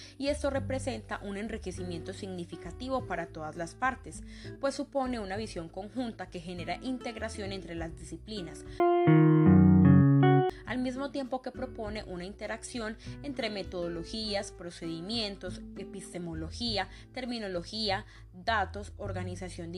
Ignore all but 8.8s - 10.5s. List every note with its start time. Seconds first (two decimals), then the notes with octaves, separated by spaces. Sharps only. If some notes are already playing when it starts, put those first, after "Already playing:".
Already playing: F4
9.07 D#3
9.46 F#2
9.85 C#3
10.23 F#4